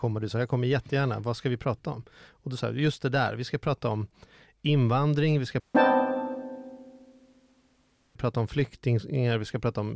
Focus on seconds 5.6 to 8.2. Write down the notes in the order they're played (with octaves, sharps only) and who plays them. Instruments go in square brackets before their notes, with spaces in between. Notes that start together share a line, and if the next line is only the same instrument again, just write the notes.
[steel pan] B3 C4 D4 D#4 G5 A5